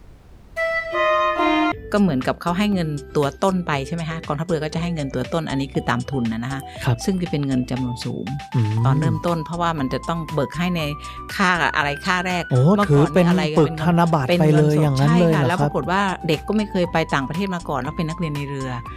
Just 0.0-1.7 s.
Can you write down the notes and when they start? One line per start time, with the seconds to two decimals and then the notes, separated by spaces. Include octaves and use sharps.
0.56 E5
0.92 F4 D#5
1.37 D#4 F4